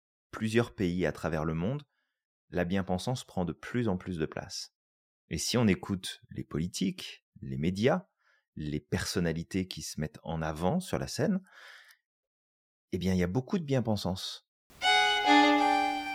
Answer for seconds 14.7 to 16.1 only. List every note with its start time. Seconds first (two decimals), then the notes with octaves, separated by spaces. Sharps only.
14.82 G#4 F#5
15.25 D4 G#4
15.58 G5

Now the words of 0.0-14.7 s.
plusieurs pays à travers le monde, la bien-pensance prend de plus en plus de place. Et si on écoute les politiques, les médias, les personnalités qui se mettent en avant sur la scène, eh bien, il y a beaucoup de bien-pensance.